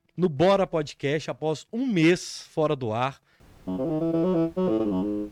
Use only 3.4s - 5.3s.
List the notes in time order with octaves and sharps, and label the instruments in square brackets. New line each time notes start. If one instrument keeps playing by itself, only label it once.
[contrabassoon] F#2
C3
E3
D#3
E3
E3
F#3
E3
F#3
A2
A2
G#2
F#2
G#2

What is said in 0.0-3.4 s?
no Bora Podcast após um mês fora do ar,